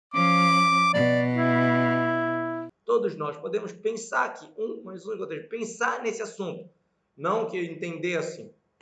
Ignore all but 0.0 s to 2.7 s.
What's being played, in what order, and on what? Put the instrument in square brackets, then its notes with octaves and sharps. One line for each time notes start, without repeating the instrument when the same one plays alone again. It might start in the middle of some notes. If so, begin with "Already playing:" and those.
[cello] F3 C#4 [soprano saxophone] D6
[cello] B2 [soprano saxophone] D5
[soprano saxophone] E4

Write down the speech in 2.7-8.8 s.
Todos nós podemos pensar que 1 mais 1 igual a 3. Pensar nesse assunto, não que entender assim.